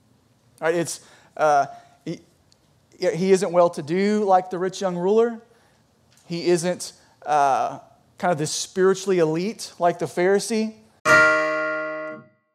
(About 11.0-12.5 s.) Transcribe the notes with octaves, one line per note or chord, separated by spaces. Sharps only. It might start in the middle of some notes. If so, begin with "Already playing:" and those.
D#3 G4 A#4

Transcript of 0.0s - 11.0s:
Right? It's, uh, he, he isn't well to do like the rich young ruler. He isn't uh, kind of this spiritually elite like the Pharisee.